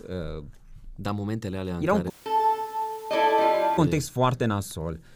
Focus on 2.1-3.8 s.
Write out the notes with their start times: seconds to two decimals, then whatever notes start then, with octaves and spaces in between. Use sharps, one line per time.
2.26 A4
3.11 E4 A4 D5 D#5
3.38 G3 F4